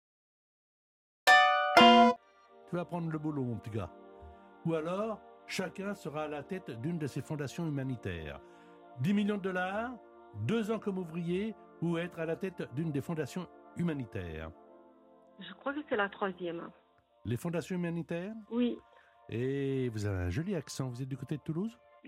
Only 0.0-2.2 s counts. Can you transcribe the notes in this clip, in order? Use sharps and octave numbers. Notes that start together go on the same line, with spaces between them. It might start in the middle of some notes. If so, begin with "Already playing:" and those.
D5 F#5 D#6
A#3 F4 B4 F5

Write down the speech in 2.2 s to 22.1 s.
Tu vas prendre le boulot, mon petit gars. Ou alors, chacun sera à la tête d'une de ces fondations humanitaires. 10 millions de dollars, deux ans comme ouvrier, ou être à la tête d'une des fondations humanitaires. Je crois que c'est la troisième. Les fondations humanitaires? Oui, Et vous avez un joli accent, vous êtes du côté de Toulouse?